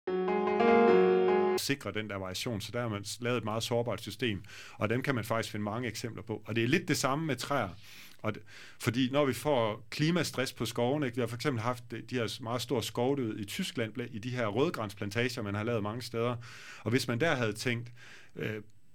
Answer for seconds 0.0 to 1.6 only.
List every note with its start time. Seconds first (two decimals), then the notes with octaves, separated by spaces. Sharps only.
0.07 F#3
0.28 G#3
0.47 G#3
0.60 A#3
0.68 G#3
0.88 F#3
1.28 G#3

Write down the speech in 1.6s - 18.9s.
sikre den der variation, så der har man lavet et meget sårbart system, og dem kan man faktisk finde mange eksempler på. Og det er lidt det samme med træer. Og det, fordi når vi får klimastress på skovene, ikke? vi har for eksempel haft de her meget store skovdød i Tyskland, i de her rødgrænsplantager, man har lavet mange steder, og hvis man der havde tænkt, øh,